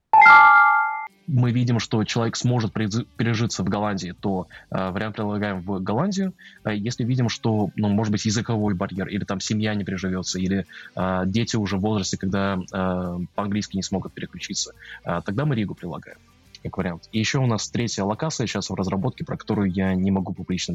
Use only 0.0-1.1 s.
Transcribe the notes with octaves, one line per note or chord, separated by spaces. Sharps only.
G#5 A5 D6 F6 C7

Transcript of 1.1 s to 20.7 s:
мы видим, что человек сможет пережиться в Голландии, то э, вариант предлагаем в Голландию. А если видим, что, ну, может быть, языковой барьер, или там семья не приживется, или э, дети уже в возрасте, когда э, по-английски не смогут переключиться, э, тогда мы Ригу предлагаем как вариант. И еще у нас третья локация сейчас в разработке, про которую я не могу публично